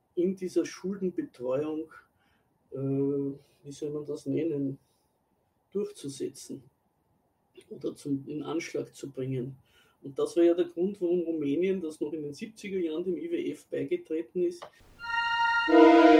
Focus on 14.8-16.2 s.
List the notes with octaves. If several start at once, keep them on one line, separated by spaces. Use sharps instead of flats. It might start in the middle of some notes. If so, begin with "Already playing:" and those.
A#5 F6
D#4 E4 A#4 B4 F5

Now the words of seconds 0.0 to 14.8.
in dieser Schuldenbetreuung, äh, wie soll man das nennen, durchzusetzen oder zum, in Anschlag zu bringen. Und das war ja der Grund, warum Rumänien, das noch in den 70er Jahren dem IWF beigetreten ist,